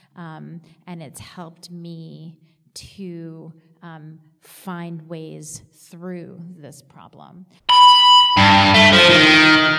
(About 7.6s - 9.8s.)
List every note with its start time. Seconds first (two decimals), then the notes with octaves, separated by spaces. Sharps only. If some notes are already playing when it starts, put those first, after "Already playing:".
7.70 B5
8.37 G2
8.74 A3
8.92 F3
9.10 D#3